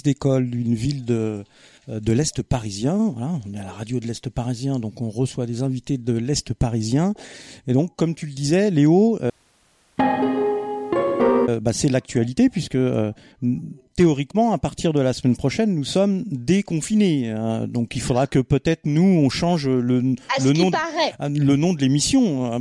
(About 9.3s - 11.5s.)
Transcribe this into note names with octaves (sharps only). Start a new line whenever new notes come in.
C4 D#5 G#5
G#4
F4 C#5
B3 G4 A#4 C5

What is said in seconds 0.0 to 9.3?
d'école d'une ville de euh, de l'Est parisien. Voilà, on est à la radio de l'Est parisien, donc on reçoit des invités de l'Est parisien. Et donc, comme tu le disais, Léo,